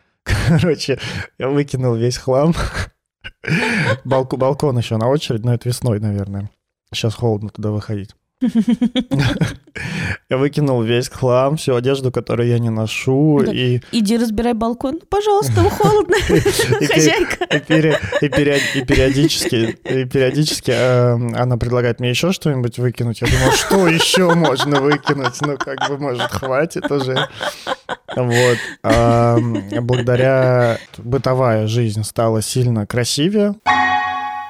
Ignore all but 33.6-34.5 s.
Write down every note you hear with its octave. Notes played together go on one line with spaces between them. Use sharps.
F#5 G#5 C#6 A#6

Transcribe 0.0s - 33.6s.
короче, я выкинул весь хлам. Балку- балкон еще на очередь, но это весной, наверное. Сейчас холодно туда выходить. Я выкинул весь хлам, всю одежду, которую я не ношу, и, Иди разбирай балкон. Пожалуйста, холодно, хозяйка. и периодически, периодически э, она предлагает мне еще что-нибудь выкинуть. Я думал, что еще можно выкинуть? Ну, как бы, может, хватит уже. Вот. А, благодаря бытовая жизнь стала сильно красивее.